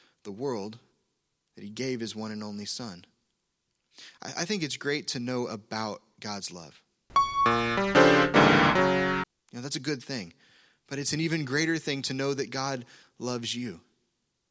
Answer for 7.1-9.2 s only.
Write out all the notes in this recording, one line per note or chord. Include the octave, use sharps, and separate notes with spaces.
C#6
A#2
G3
C#3 F3 D4 G4 A4 C5
C#2 G#2 D3 E3 G3 A#3
C#3 F#3